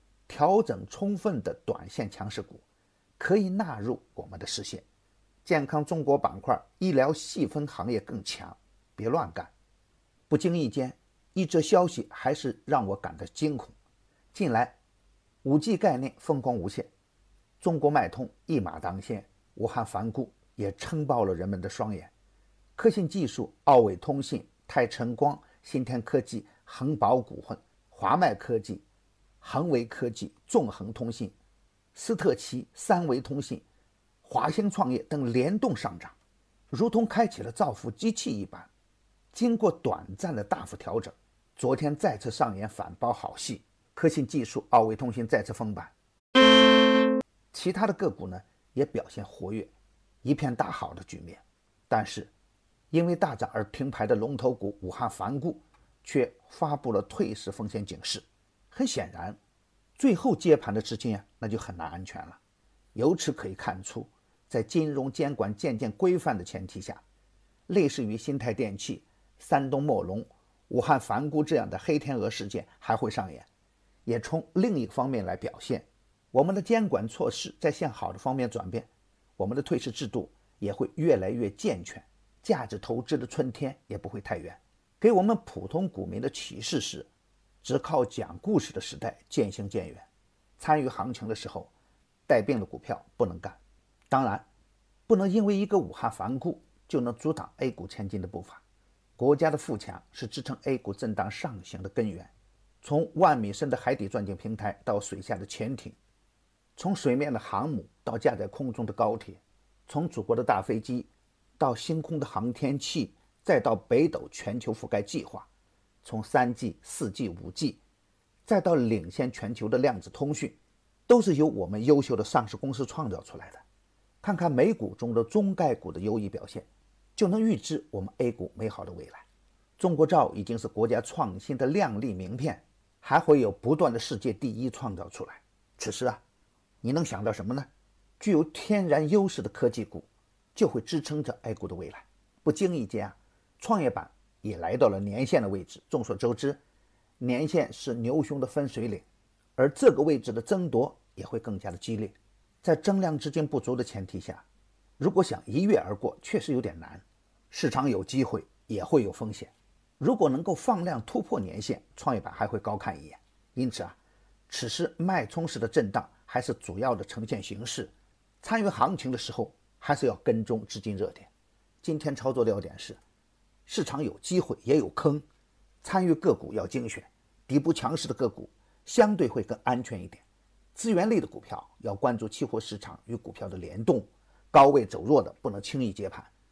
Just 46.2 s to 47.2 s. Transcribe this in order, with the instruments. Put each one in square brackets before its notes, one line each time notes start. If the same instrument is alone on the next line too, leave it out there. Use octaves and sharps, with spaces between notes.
[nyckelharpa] A3 C4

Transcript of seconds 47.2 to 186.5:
其他的个股呢也表现活跃，一片大好的局面。但是。因为大涨而停牌的龙头股武汉凡谷，却发布了退市风险警示。很显然，最后接盘的资金啊，那就很难安全了。由此可以看出，在金融监管渐渐规范的前提下，类似于新泰电器、山东墨龙、武汉凡谷这样的黑天鹅事件还会上演。也从另一个方面来表现，我们的监管措施在向好的方面转变，我们的退市制度也会越来越健全。价值投资的春天也不会太远，给我们普通股民的启示是：只靠讲故事的时代渐行渐远。参与行情的时候，带病的股票不能干。当然，不能因为一个武汉凡谷就能阻挡 A 股前进的步伐。国家的富强是支撑 A 股震荡上行的根源。从万米深的海底钻井平台到水下的潜艇，从水面的航母到架在空中的高铁，从祖国的大飞机。到星空的航天器，再到北斗全球覆盖计划，从三 G、四 G、五 G，再到领先全球的量子通讯，都是由我们优秀的上市公司创造出来的。看看美股中的中概股的优异表现，就能预知我们 A 股美好的未来。中国造已经是国家创新的亮丽名片，还会有不断的世界第一创造出来。此时啊，你能想到什么呢？具有天然优势的科技股。就会支撑着 A 股的未来。不经意间啊，创业板也来到了年线的位置。众所周知，年线是牛熊的分水岭，而这个位置的争夺也会更加的激烈。在增量资金不足的前提下，如果想一跃而过，确实有点难。市场有机会，也会有风险。如果能够放量突破年线，创业板还会高看一眼。因此啊，此时脉冲式的震荡还是主要的呈现形式。参与行情的时候。还是要跟踪资金热点。今天操作的要点是：市场有机会也有坑，参与个股要精选，底部强势的个股相对会更安全一点。资源类的股票要关注期货市场与股票的联动，高位走弱的不能轻易接盘。